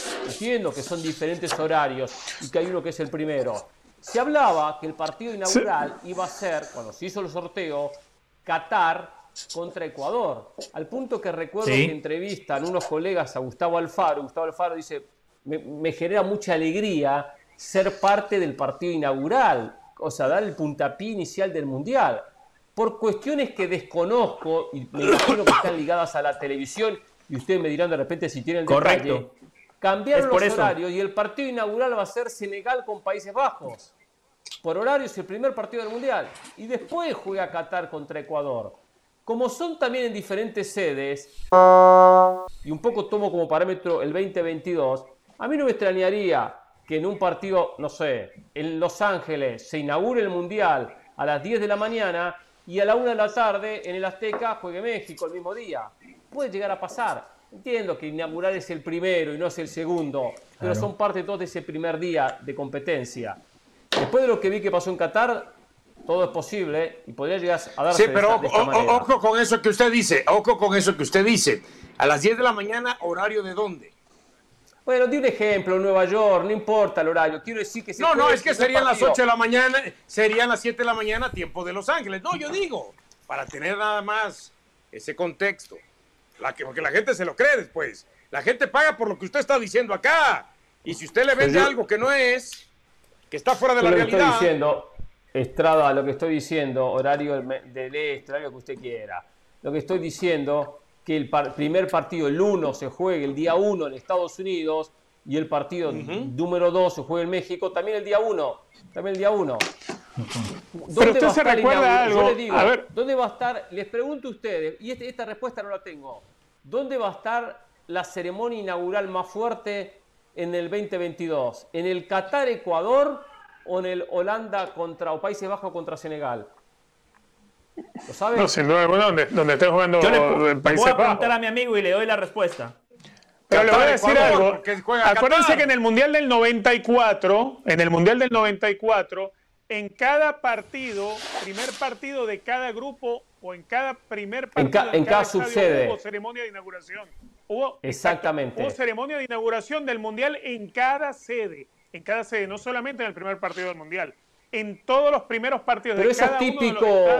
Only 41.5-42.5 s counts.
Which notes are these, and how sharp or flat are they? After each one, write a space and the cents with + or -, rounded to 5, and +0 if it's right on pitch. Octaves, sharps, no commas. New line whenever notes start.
F#3 -10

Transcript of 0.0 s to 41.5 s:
Entiendo que son diferentes horarios y que hay uno que es el primero. Se hablaba que el partido inaugural iba a ser, cuando se hizo el sorteo, Qatar contra Ecuador. Al punto que recuerdo que entrevistan unos colegas a Gustavo Alfaro. Gustavo Alfaro dice, me, genera mucha alegría ser parte del partido inaugural, o sea, dar el puntapié inicial del Mundial. Por cuestiones que desconozco y me imagino que están ligadas a la televisión, y ustedes me dirán de repente si tienen Correcto. detalle, cambiaron los horarios y el partido inaugural va a ser Senegal con Países Bajos. Por horario es el primer partido del Mundial. Y después juega Qatar contra Ecuador. Como son también en diferentes sedes,